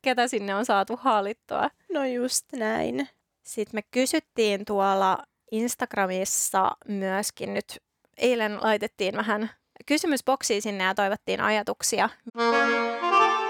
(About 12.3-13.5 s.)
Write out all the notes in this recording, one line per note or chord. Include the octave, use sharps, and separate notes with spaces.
A#3
C#4
A#3
F4
G4
A4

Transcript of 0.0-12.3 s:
ketä sinne on saatu haalittua. No just näin. Sitten me kysyttiin tuolla Instagramissa myöskin nyt, eilen laitettiin vähän kysymysboksiin sinne ja toivottiin ajatuksia,